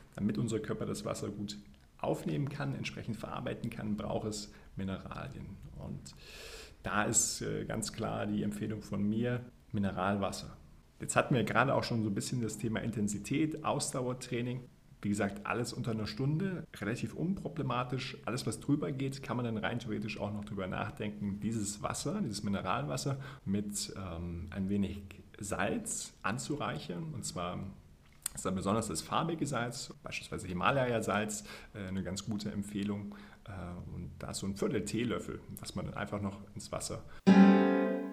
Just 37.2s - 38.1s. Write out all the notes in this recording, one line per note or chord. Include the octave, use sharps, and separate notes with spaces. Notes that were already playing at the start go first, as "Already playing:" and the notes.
G3 A3 B3 C#4 C5